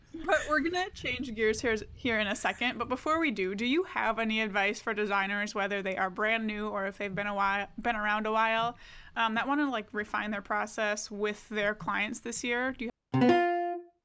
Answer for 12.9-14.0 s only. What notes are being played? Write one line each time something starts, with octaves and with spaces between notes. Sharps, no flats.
C3
B3
F4